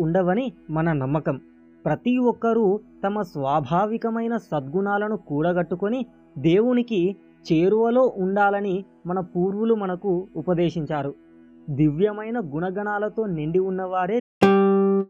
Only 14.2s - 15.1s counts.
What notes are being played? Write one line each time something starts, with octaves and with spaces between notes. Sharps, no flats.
G3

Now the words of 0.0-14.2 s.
ఉండవని మన నమ్మకం. ప్రతి ఒక్కరూ తమ స్వాభావికమైన సద్గుణాలను కూడగట్టుకొని దేవునికి చేరువలో ఉండాలని మన పూర్వులు మనకు ఉపదేశించారు. దివ్యమైన గుణగణాలతో నిండి ఉన్నవారే